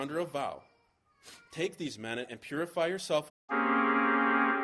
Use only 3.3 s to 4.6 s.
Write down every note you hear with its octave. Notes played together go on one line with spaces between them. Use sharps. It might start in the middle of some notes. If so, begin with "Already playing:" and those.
A#3 C4 C#4 G4 G#4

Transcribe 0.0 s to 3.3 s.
under a vow. Take these men and purify yourself